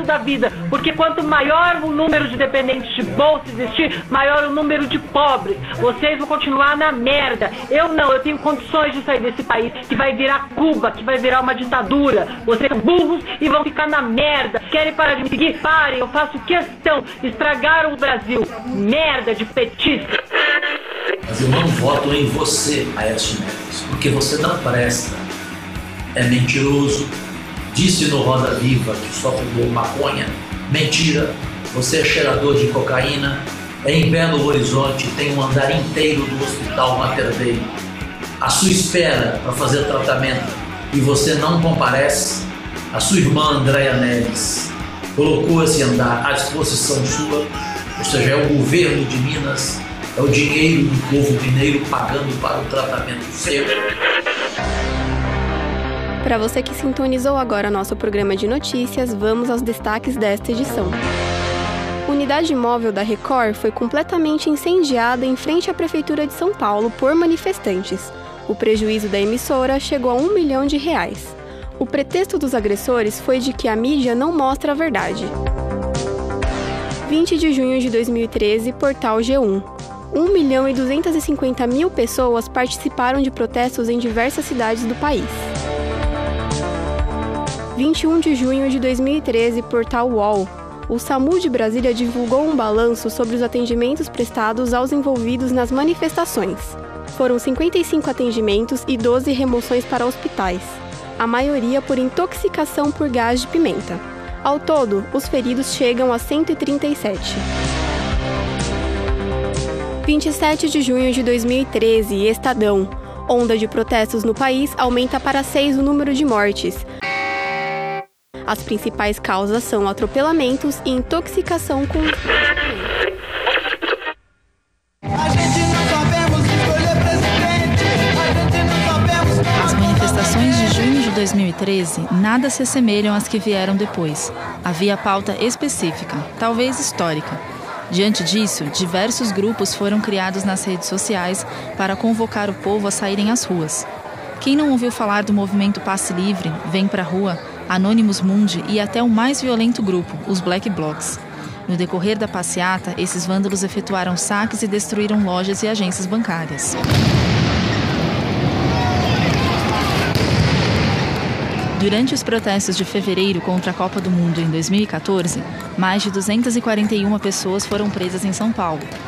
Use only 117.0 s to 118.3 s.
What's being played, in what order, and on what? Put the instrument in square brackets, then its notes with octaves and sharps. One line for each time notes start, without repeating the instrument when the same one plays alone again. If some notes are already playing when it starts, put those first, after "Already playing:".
[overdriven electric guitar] G4 C#5